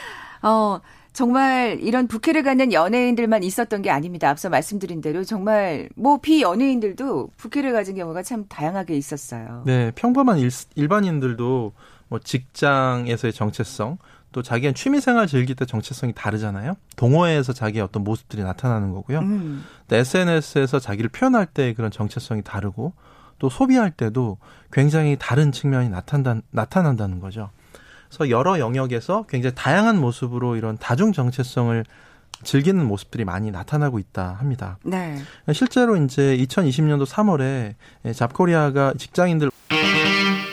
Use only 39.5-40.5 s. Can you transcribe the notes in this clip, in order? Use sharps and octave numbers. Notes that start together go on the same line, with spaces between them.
D#3
G3
D#3
G3